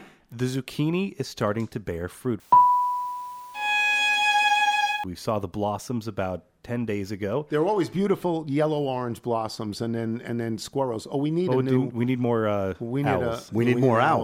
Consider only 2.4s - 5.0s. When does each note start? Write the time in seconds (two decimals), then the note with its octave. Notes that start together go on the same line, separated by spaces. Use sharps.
2.52 B5
3.59 G#5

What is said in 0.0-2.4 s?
the zucchini is starting to bear fruit.